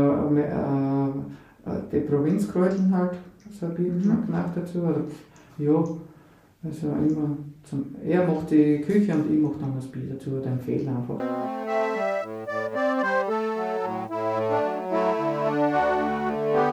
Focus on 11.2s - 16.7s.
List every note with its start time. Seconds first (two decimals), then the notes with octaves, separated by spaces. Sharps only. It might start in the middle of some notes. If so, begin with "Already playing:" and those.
Already playing: B2 C4
11.40 A3
11.67 C4 E5
11.94 G3
12.21 A2
12.48 A2 D5
12.74 C4 D5
12.97 D5
13.02 G3 C5
13.29 A3 A4
13.56 F#3
13.83 A2
14.10 A2 E4
14.37 A3
14.50 D4
14.64 F#3
14.92 A3 E4
15.18 D3
15.45 D4
15.73 D2 F#4
15.99 A3
16.26 D3
16.54 B3 G4